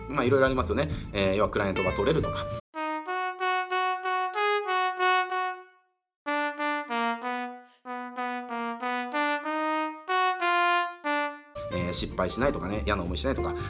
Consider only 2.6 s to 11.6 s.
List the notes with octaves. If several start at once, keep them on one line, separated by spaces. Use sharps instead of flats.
D#4
F#4
F#4
F#4
F#4
G#4
F#4
F#4
F#4
D4
D4
A#3
B3
B3
B3
A#3
B3
D4
D#4
F#4
F4
D4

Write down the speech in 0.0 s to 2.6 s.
まあいろいろありますよね、えー、要はクライアントが取れるとか、